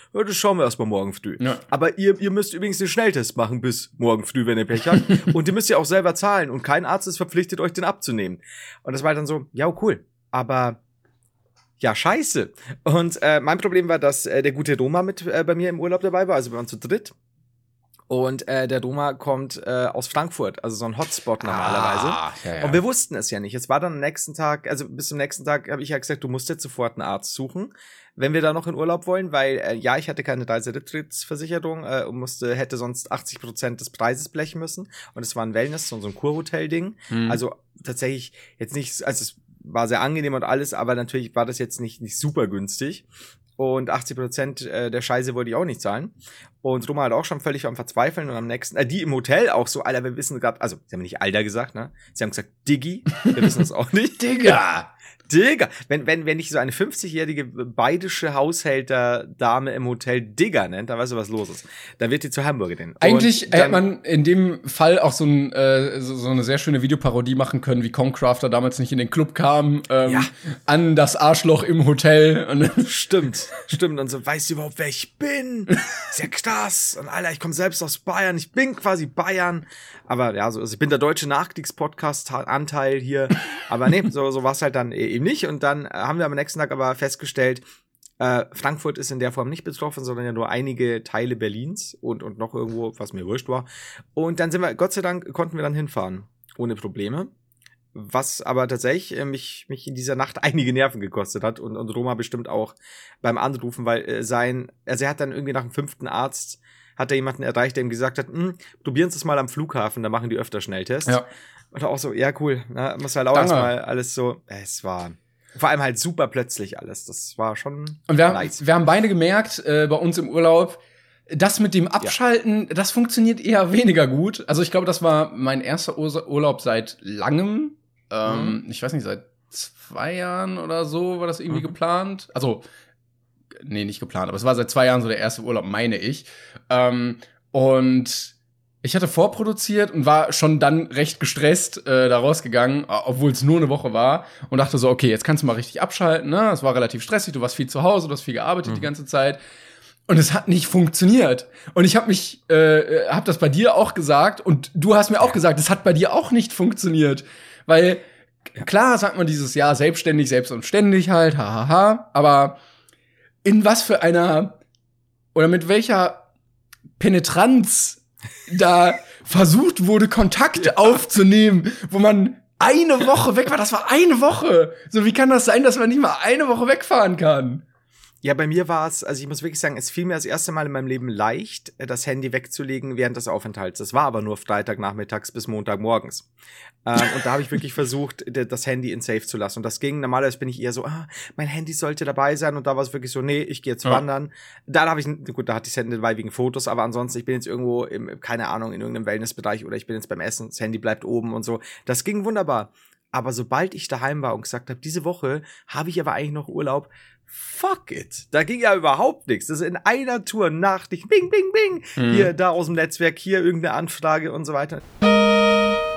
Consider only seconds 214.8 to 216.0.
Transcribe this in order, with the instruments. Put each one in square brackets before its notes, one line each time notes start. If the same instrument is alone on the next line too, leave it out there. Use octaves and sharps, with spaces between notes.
[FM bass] G#3 [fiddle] A#4 [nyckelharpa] D#5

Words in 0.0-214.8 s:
Ja, das schauen wir erstmal morgen früh. Ja. Aber ihr, ihr müsst übrigens den Schnelltest machen bis morgen früh, wenn ihr Pech habt. und ihr müsst ja auch selber zahlen und kein Arzt ist verpflichtet, euch den abzunehmen. Und das war dann so, ja, cool. Aber ja, scheiße. Und äh, mein Problem war, dass äh, der gute Roma mit äh, bei mir im Urlaub dabei war, also wir waren zu dritt. Und äh, der Roma kommt äh, aus Frankfurt, also so ein Hotspot normalerweise. Ah, ja, ja. Und wir wussten es ja nicht. Es war dann am nächsten Tag, also bis zum nächsten Tag habe ich ja gesagt, du musst jetzt sofort einen Arzt suchen, wenn wir da noch in Urlaub wollen, weil äh, ja, ich hatte keine Reiserittsversicherung äh, und musste, hätte sonst 80 Prozent des Preises blechen müssen. Und es war ein Wellness, so, so ein Kurhotel-Ding. Hm. Also tatsächlich jetzt nicht, also es war sehr angenehm und alles, aber natürlich war das jetzt nicht, nicht super günstig. Und 80 Prozent äh, der Scheiße wollte ich auch nicht zahlen. Und Roma hat auch schon völlig am Verzweifeln und am nächsten, äh, die im Hotel auch so, Alter, wir wissen gerade, also, sie haben nicht Alter gesagt, ne? Sie haben gesagt, Diggi, wir wissen das auch nicht. Digga! Digga, wenn, wenn, wenn ich so eine 50-jährige bayerische Haushälter-Dame im Hotel Digger nennt, dann weißt du, was los ist. Dann wird die zur Hamburgerin. Eigentlich hätte man in dem Fall auch so, ein, äh, so, so eine sehr schöne Videoparodie machen können, wie Concrafter damals nicht in den Club kam, ähm, ja. an das Arschloch im Hotel. stimmt, stimmt. Und so, weißt du überhaupt, wer ich bin? Sehr krass. Und Alter, ich komme selbst aus Bayern. Ich bin quasi Bayern. Aber ja, so, also ich bin der deutsche Nachkriegspodcast-Anteil hier. Aber nee, so, so war es halt dann eben nicht. Und dann äh, haben wir am nächsten Tag aber festgestellt, äh, Frankfurt ist in der Form nicht betroffen, sondern ja nur einige Teile Berlins und, und noch irgendwo, was mir wurscht war. Und dann sind wir, Gott sei Dank, konnten wir dann hinfahren. Ohne Probleme. Was aber tatsächlich äh, mich, mich in dieser Nacht einige Nerven gekostet hat und, und Roma bestimmt auch beim Anrufen, weil äh, sein, also er hat dann irgendwie nach dem fünften Arzt hat er jemanden erreicht, der ihm gesagt hat, hm, probieren Sie es mal am Flughafen, da machen die öfter Schnelltests. Ja. Und auch so, ja, cool. Ne, muss halt auch erstmal alles so, es war vor allem halt super plötzlich alles. Das war schon. Und wir, nice. haben, wir haben beide gemerkt, äh, bei uns im Urlaub, das mit dem Abschalten, ja. das funktioniert eher weniger gut. Also ich glaube, das war mein erster Urlaub seit langem. Ähm, mhm. Ich weiß nicht, seit zwei Jahren oder so war das irgendwie mhm. geplant. Also nee, nicht geplant, aber es war seit zwei Jahren so der erste Urlaub, meine ich. Ähm, und ich hatte vorproduziert und war schon dann recht gestresst äh, da rausgegangen, obwohl es nur eine Woche war und dachte so, okay, jetzt kannst du mal richtig abschalten. Ne? Es war relativ stressig, du warst viel zu Hause, du hast viel gearbeitet mhm. die ganze Zeit. Und es hat nicht funktioniert. Und ich habe mich, äh, habe das bei dir auch gesagt und du hast mir auch gesagt, es hat bei dir auch nicht funktioniert, weil klar sagt man dieses Jahr selbstständig, selbst und ständig halt, hahaha, aber in was für einer oder mit welcher Penetranz da versucht wurde, Kontakt ja. aufzunehmen, wo man eine Woche weg war. Das war eine Woche. So, wie kann das sein, dass man nicht mal eine Woche wegfahren kann? Ja, bei mir war es, also ich muss wirklich sagen, es fiel mir das erste Mal in meinem Leben leicht, das Handy wegzulegen während des Aufenthalts. Das war aber nur Freitagnachmittags bis Montagmorgens. Ähm, und da habe ich wirklich versucht, das Handy in Safe zu lassen. Und das ging, normalerweise bin ich eher so, ah, mein Handy sollte dabei sein. Und da war es wirklich so, nee, ich gehe jetzt ja. wandern. Da habe ich, gut, da hatte ich das Handy dabei wegen Fotos, aber ansonsten, ich bin jetzt irgendwo, im, keine Ahnung, in irgendeinem Wellnessbereich oder ich bin jetzt beim Essen, das Handy bleibt oben und so. Das ging wunderbar. Aber sobald ich daheim war und gesagt habe, diese Woche habe ich aber eigentlich noch Urlaub, fuck it. Da ging ja überhaupt nichts. Das ist in einer Tour Nachricht, bing, bing, bing. Mhm. Hier, da aus dem Netzwerk, hier irgendeine Anfrage und so weiter.